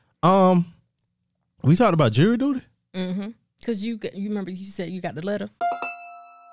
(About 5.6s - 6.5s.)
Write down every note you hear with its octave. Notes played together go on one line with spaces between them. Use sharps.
F5
E6
E6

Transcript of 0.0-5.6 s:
Um, we talked about jury duty. Mm-hmm. Cause you you remember you said you got the letter.